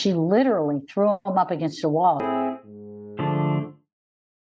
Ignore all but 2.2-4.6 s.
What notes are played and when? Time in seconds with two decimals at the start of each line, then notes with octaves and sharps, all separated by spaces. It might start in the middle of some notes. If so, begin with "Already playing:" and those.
Already playing: A2 C4 E4 G#4
2.65 G#2
3.19 D3 F3 A3 D4